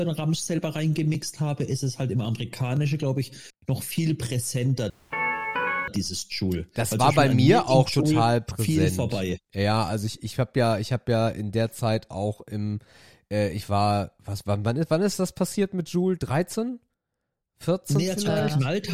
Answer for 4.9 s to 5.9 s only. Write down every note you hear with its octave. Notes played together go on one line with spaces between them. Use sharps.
E3 B3 A4 C#5
F#3 C#4 B4
C#5